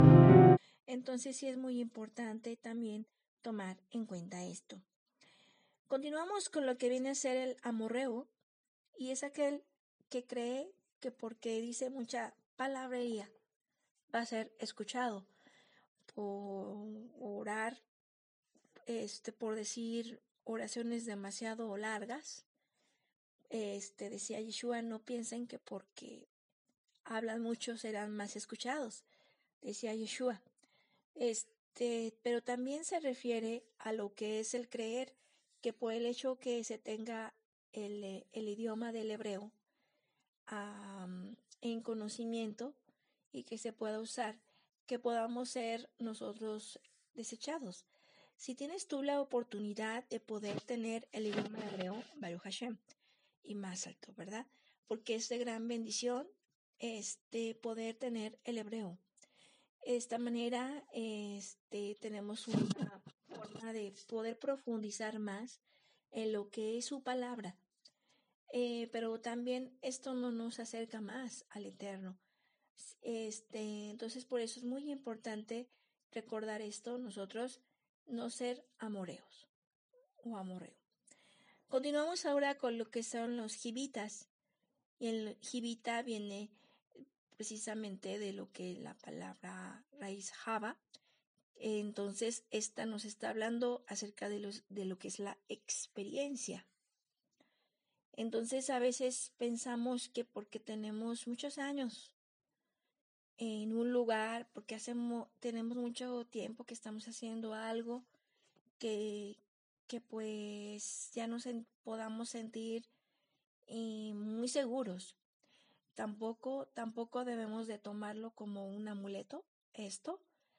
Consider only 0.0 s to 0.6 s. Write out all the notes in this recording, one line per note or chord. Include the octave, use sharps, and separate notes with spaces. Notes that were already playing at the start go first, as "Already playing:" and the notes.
Already playing: C3 D#3 C4
F3 F4
G4
F#3 F#4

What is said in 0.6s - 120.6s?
Entonces sí es muy importante también tomar en cuenta esto. Continuamos con lo que viene a ser el amorreo, y es aquel que cree que porque dice mucha palabrería va a ser escuchado por orar, este, por decir oraciones demasiado largas. Este decía Yeshua, no piensen que porque hablan mucho serán más escuchados, decía Yeshua. Este, pero también se refiere a lo que es el creer que por el hecho que se tenga el, eh, el idioma del hebreo en conocimiento y que se pueda usar, que podamos ser nosotros desechados. Si tienes tú la oportunidad de poder tener el idioma hebreo, Baruch Hashem, y más alto, ¿verdad? Porque es de gran bendición este, poder tener el hebreo. De esta manera este, tenemos una forma de poder profundizar más en lo que es su palabra. Eh, pero también esto no nos acerca más al Eterno. Este, entonces, por eso es muy importante recordar esto, nosotros no ser amoreos o amoreo. Continuamos ahora con lo que son los jibitas. Y el jibita viene precisamente de lo que la palabra raíz java, entonces, esta nos está hablando acerca de, de lo que es la experiencia. Entonces, a veces pensamos que porque tenemos muchos años en un lugar, porque hacemos, tenemos mucho tiempo que estamos haciendo algo, que, que pues ya nos podamos sentir eh, muy seguros. Tampoco, tampoco debemos de tomarlo como un amuleto, esto,